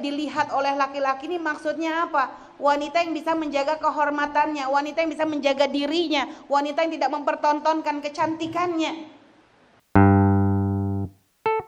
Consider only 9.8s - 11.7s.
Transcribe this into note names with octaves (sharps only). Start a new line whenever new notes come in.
G2
A4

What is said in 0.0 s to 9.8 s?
dilihat oleh laki-laki ini maksudnya apa? Wanita yang bisa menjaga kehormatannya, wanita yang bisa menjaga dirinya, wanita yang tidak mempertontonkan kecantikannya.